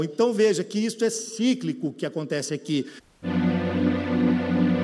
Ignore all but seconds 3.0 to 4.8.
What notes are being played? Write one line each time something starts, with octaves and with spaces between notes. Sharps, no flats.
F#2 F3 B3 D4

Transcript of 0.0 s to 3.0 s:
Então veja que isso é cíclico que acontece aqui.